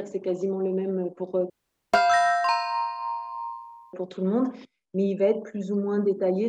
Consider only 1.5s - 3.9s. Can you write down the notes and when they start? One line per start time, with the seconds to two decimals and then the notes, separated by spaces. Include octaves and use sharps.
1.93 F5 B5 G6
2.10 E6 G6 A#6
2.44 A#5 C6